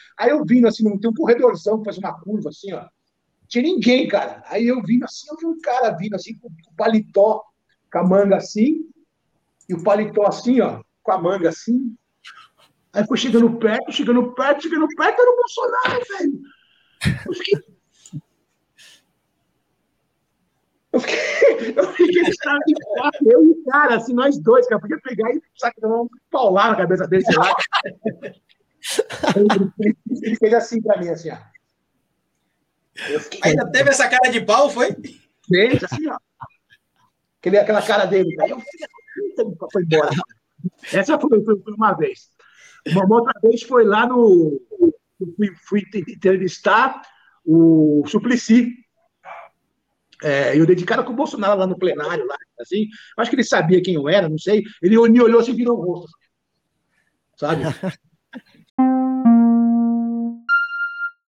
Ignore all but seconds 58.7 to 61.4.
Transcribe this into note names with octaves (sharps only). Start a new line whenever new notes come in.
C4
A#3
F6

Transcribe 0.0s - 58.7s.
aí eu vim, assim, tem um corredorzão que faz uma curva, assim, ó. Tinha ninguém, cara. Aí eu vim, assim, eu vi um cara vindo, assim, com, com paletó, com a manga assim, e o paletó assim, ó, com a manga assim. Aí foi chegando perto, chegando perto, chegando perto, era o Bolsonaro, velho. Eu fiquei. Eu fiquei, eu fiquei eu e o cara, assim, nós dois, cara, podia pegar e sabe, dar um paular na cabeça dele, sei lá. Ele fez assim pra mim, assim, ó. Fiquei... Ainda teve essa cara de pau, foi? Fez, assim, ó. Aquele, aquela cara dele. Aí eu foi embora. Essa foi, foi, foi, uma vez. Uma outra vez foi lá no. Fui, fui entrevistar o Suplicy. É, eu dei de cara com o Bolsonaro lá no plenário, lá, assim. Acho que ele sabia quem eu era, não sei. Ele me olhou assim e virou o rosto. Sabe?